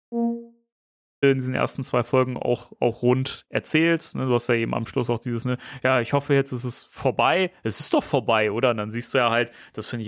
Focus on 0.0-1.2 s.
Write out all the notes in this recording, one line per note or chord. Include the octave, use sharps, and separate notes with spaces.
A#3